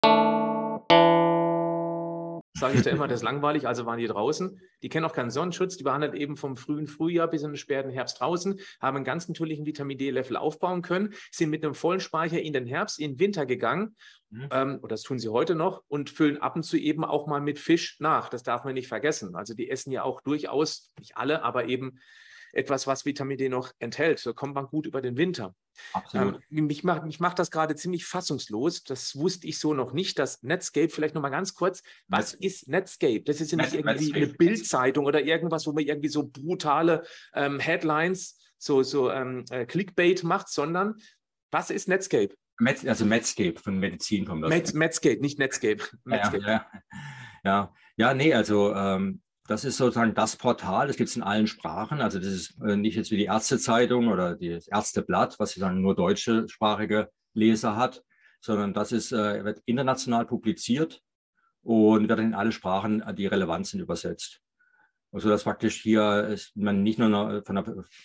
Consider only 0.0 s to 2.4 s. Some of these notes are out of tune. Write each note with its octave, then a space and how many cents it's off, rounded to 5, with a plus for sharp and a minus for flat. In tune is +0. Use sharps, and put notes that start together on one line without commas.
D#3 +40 A3 +10 D4 -15
E3 +30 D4 +0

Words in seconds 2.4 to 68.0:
Sage ich da immer, das ist langweilig, also waren die draußen. Die kennen auch keinen Sonnenschutz, die waren halt eben vom frühen Frühjahr bis in den späten Herbst draußen, haben einen ganz natürlichen Vitamin D-Level aufbauen können, sind mit einem vollen Speicher in den Herbst, in den Winter gegangen, mhm. ähm, oder das tun sie heute noch, und füllen ab und zu eben auch mal mit Fisch nach. Das darf man nicht vergessen. Also die essen ja auch durchaus, nicht alle, aber eben etwas, was Vitamin D noch enthält. So kommt man gut über den Winter. Absolut. Ähm, mich, macht, mich macht das gerade ziemlich fassungslos. Das wusste ich so noch nicht. Das Netscape, vielleicht noch mal ganz kurz. Was Net ist Netscape? Das ist ja nicht Net irgendwie Netscape. eine Bildzeitung oder irgendwas, wo man irgendwie so brutale ähm, Headlines, so, so ähm, äh, Clickbait macht, sondern was ist Netscape? Met, also Medscape von Medizin kommt das. Med, Medscape, nicht Netscape. Medscape. Ja, ja, ja. ja, nee, also ähm, das ist sozusagen das Portal, das gibt es in allen Sprachen. Also das ist äh, nicht jetzt wie die Ärztezeitung oder das Ärzteblatt, was sozusagen nur deutschsprachige Leser hat, sondern das ist, äh, wird international publiziert und wird in alle Sprachen, die relevant sind, übersetzt. Also dass praktisch hier ist man nicht nur von einer